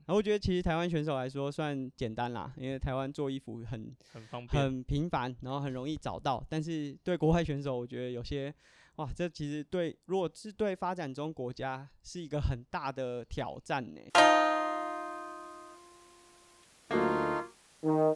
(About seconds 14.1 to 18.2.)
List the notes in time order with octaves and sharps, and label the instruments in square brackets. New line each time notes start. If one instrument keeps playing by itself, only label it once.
[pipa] F3 D#4 [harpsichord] F4
[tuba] D2 [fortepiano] F#3 A#3 [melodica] A3 D#4 [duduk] F4
[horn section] D#3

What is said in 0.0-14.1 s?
然后我觉得其实台湾选手来说算简单啦，因为台湾做衣服很很方便、很频繁，然后很容易找到。但是对国外选手，我觉得有些。哇，这其实对，如果是对发展中国家是一个很大的挑战呢。